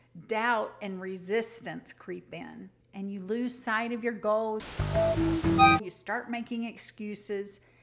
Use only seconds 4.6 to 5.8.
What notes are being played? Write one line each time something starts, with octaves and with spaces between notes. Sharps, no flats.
G1
G1 E5
G#1 G#2 E4
D1 F#2 E3 E4
G5 D#6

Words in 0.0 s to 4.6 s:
doubt and resistance creep in, and you lose sight of your goal.